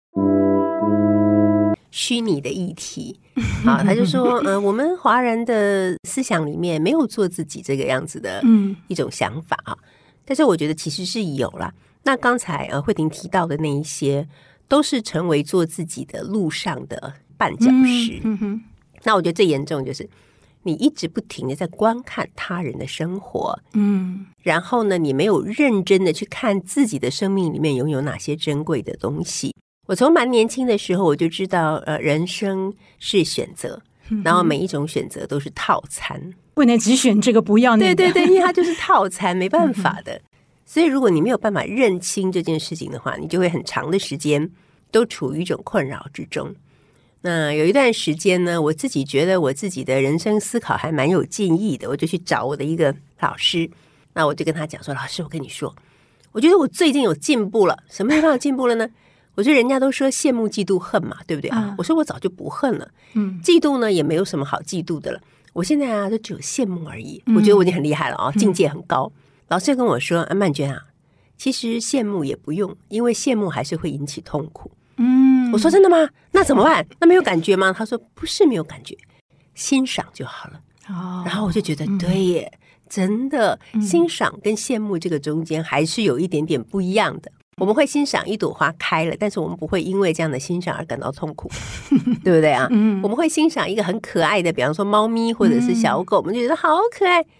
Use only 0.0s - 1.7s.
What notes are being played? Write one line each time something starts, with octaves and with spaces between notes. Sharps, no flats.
G2 E4
G#2 E4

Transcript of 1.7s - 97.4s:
虚拟的议题啊，他就说，嗯、 呃，我们华人的思想里面没有做自己这个样子的一种想法啊。但是我觉得其实是有了。那刚才呃慧婷提到的那一些，都是成为做自己的路上的绊脚石。嗯哼。那我觉得最严重就是你一直不停的在观看他人的生活，嗯，然后呢，你没有认真的去看自己的生命里面拥有哪些珍贵的东西。我从蛮年轻的时候我就知道，呃，人生是选择，然后每一种选择都是套餐，不能只选这个不要那个。对对对，因为它就是套餐，没办法的。所以如果你没有办法认清这件事情的话，你就会很长的时间都处于一种困扰之中。那有一段时间呢，我自己觉得我自己的人生思考还蛮有进意的，我就去找我的一个老师，那我就跟他讲说：“老师，我跟你说，我觉得我最近有进步了，什么地方有进步了呢？”我觉得人家都说羡慕、嫉妒、恨嘛，对不对啊？我说我早就不恨了，嗯，嫉妒呢也没有什么好嫉妒的了。我现在啊，就只有羡慕而已。我觉得我已经很厉害了啊，境界很高。老师跟我说：“啊，曼娟啊，其实羡慕也不用，因为羡慕还是会引起痛苦。”嗯，我说真的吗？那怎么办？那没有感觉吗？他说不是没有感觉，欣赏就好了。哦，然后我就觉得对耶，真的，欣赏跟羡慕这个中间还是有一点点不一样的。我们会欣赏一朵花开了，但是我们不会因为这样的欣赏而感到痛苦，对不对啊？嗯，我们会欣赏一个很可爱的，比方说猫咪或者是小狗，我们就觉得好可爱，